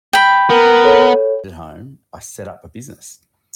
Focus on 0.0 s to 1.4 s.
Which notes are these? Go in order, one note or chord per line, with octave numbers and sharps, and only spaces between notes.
G5 B5
B3 A#4
A4 C#5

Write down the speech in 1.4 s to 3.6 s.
at home, I set up a business.